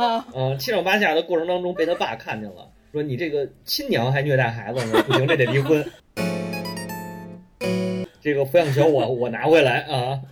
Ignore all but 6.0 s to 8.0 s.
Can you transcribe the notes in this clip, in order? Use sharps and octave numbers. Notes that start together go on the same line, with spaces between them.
G#2 F3 A3 C#4 F#5
G#5
B5
A#5
A5
A2 F#3 B3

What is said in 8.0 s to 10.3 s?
这个抚养权我我拿回来啊。